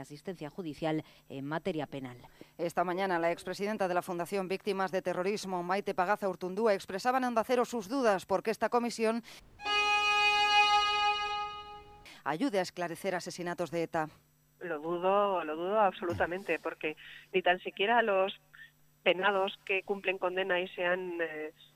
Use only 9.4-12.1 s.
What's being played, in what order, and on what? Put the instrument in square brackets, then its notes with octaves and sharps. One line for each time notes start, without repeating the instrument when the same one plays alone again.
[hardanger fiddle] G#4 G#5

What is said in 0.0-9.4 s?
Asistencia Judicial en materia penal. Esta mañana la expresidenta de la Fundación Víctimas de Terrorismo, Maite Pagaza Urtundúa, expresaba en Onda Cero sus dudas porque esta comisión